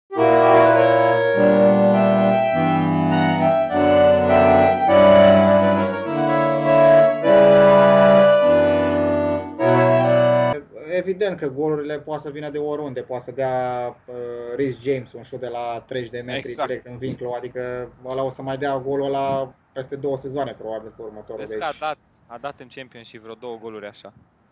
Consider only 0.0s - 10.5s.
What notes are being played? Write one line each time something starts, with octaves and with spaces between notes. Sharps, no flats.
G4
A#2 A#3 E4 F#4 A#4
G4
A#4
B4
A#4 C#5
A#2 G3 B3 D4
E5 G5
G2 E3 B3
F#5 A#5
E5 G5
F#2 D3 F#3 B3 D4 D5 F#5
E5 G5
G5
G2 F#3 C#4 E4 D5 F#5
D5 F#5
B4 D5
A#4 C#5
A#4 C#5
D3 A#3 E4 E5
F#5
C#5 E5
C#5 E5
C#3 G3 C#4 E4 B4 D5
F#2 E3 B3 D4
B2 F#3 B3 E4 A#4 C#5
F#5
C#5 E5
C#5 E5
G5
D5 F#5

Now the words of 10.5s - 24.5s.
Evident că golurile poate să vină de oriunde, poate să dea uh, Rhys James un șut de la 30 de metri exact. direct în vincul, adică ăla o să mai dea golul la peste două sezoane probabil pe următorul. Vezi deci... că a dat, a dat în Championship vreo două goluri așa.